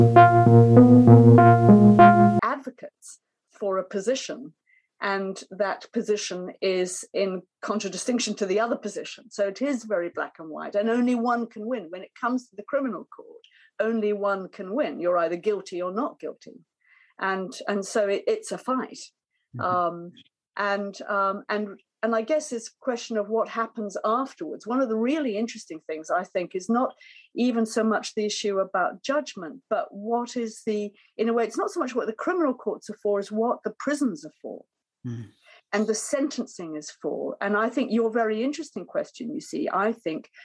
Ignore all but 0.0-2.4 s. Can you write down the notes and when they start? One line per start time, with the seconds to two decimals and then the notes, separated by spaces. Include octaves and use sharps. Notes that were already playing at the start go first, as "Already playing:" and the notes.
Already playing: A#2 F4
0.16 F4
0.46 A#2
0.77 B3
1.07 A#2
1.38 F4
1.69 G#3
1.99 F4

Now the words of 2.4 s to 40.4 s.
advocates for a position. And that position is in contradistinction to the other position. So it is very black and white, and only one can win. When it comes to the criminal court, only one can win. You're either guilty or not guilty. And, and so it, it's a fight. Mm-hmm. Um, and um, and and I guess this question of what happens afterwards. One of the really interesting things I think is not even so much the issue about judgment, but what is the, in a way, it's not so much what the criminal courts are for, as what the prisons are for. Mm and the sentencing is for. And I think your very interesting question, you see, I think,